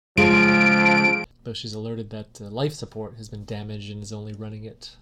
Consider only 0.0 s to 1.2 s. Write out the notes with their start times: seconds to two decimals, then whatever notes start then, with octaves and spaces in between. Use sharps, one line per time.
0.17 C#3 F3 G#3 F4 D7